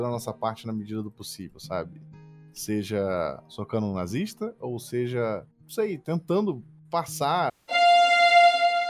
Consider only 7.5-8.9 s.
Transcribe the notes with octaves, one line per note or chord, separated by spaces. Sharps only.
F5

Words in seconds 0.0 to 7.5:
a nossa parte na medida do possível, sabe? Seja socando um nazista, ou seja, não sei, tentando passar